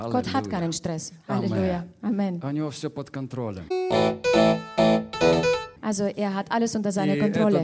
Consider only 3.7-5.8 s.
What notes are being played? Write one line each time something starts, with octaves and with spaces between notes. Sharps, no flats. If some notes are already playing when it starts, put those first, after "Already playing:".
Already playing: F#4
A1 A2 E3
B4
A1 A2 E3 A4
A1 A2 E3
A4
E2 D3 B4
A4
B4
A4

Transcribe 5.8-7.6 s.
Also er hat alles unter И seiner это Kontrolle.